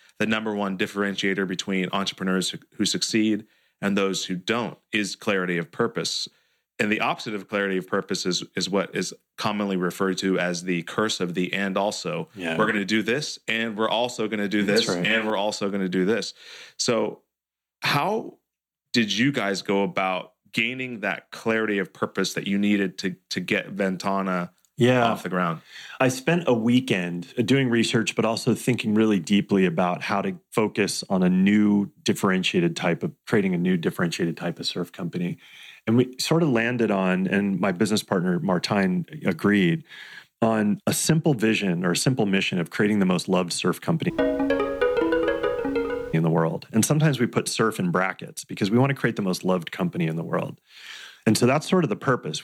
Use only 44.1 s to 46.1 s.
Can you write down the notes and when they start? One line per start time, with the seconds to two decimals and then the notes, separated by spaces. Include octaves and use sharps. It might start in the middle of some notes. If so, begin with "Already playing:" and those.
Already playing: E4
44.19 C#4 B4 D#5
44.39 C#4
44.50 A#4 C#5
44.60 G#4
44.81 G#4 B4
44.97 E4 A#4
45.12 B4
45.23 G#4 A#4 C#5
45.43 G#4 B4
45.59 A#4
45.65 C#4
45.76 A#4
45.85 G#4
45.90 B4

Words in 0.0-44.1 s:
the number one differentiator between entrepreneurs who succeed and those who don't is clarity of purpose. And the opposite of clarity of purpose is, is what is commonly referred to as the curse of the and also. Yeah. We're going to do this, and we're also going to do this, right. and we're also going to do this. So, how did you guys go about gaining that clarity of purpose that you needed to to get Ventana yeah. off the ground. I spent a weekend uh, doing research, but also thinking really deeply about how to focus on a new differentiated type of creating a new differentiated type of surf company. And we sort of landed on, and my business partner, Martijn, agreed on a simple vision or a simple mission of creating the most loved surf company